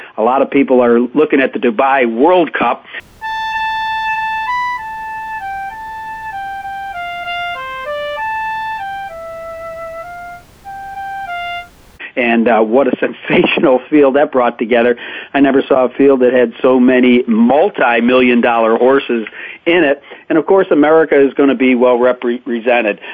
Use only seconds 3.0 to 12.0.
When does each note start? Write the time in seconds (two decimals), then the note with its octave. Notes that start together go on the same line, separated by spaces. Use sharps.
3.23 A5
3.54 A5
4.17 A5
4.47 B5
4.78 A5
5.40 G5
5.71 A5
6.32 G5
6.63 G5
6.93 F5
7.25 F5
7.56 C5
7.86 D5
8.18 A5
8.79 G5
9.10 E5
10.03 F5
10.65 G5
10.95 G5
11.27 F5